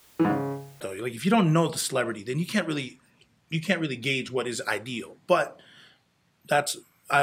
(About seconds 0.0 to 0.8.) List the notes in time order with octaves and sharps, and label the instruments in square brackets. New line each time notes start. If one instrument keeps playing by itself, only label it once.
[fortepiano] E3
G#2
C#3